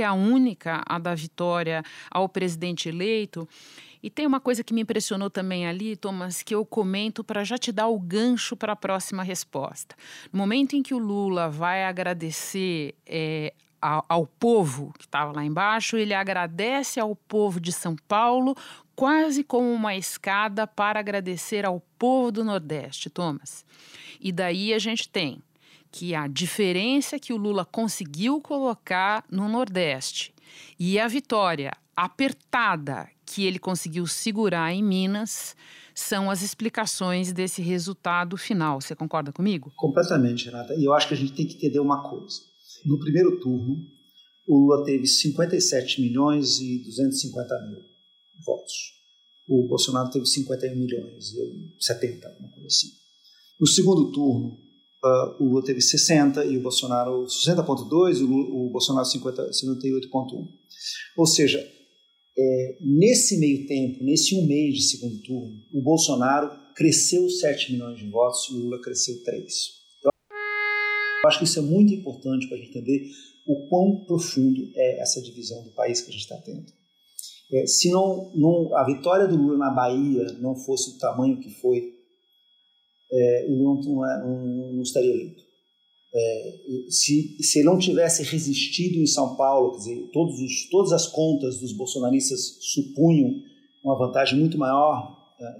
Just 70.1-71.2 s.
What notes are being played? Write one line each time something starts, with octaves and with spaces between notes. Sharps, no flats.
G#4